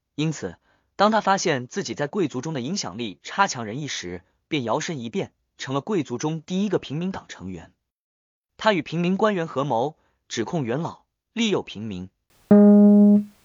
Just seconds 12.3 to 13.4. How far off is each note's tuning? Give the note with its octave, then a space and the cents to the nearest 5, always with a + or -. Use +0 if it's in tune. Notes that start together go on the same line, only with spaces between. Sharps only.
G#3 -15